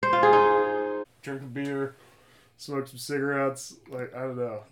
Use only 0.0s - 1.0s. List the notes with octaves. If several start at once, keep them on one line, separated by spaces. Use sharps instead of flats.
C5
F4
G#4
D#4